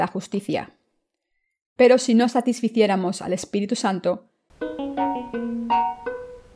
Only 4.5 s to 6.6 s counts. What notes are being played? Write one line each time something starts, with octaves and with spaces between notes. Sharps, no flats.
D#4 B4
C#4
C#4 F#5 A#5
B3
A#3 B4
F#5 A#5
B4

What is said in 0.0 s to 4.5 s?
la justicia. Pero si no satisficiéramos al Espíritu Santo,